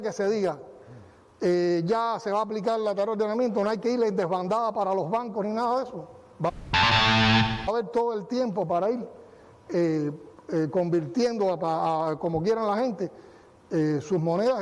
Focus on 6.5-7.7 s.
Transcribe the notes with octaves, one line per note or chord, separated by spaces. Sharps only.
F2
A#2
A2